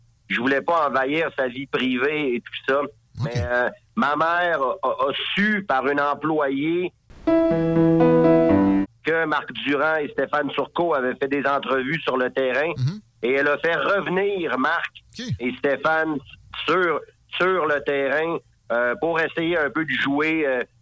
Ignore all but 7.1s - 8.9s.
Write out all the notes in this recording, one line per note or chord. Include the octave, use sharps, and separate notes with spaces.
E4
E3
E3
B3
E4
G2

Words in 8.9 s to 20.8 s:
que Marc Durand et Stéphane Turcot avaient fait des entrevues sur le terrain mhm. et elle a fait revenir Marc et Stéphane sur sur le terrain euh, pour essayer un peu de jouer euh,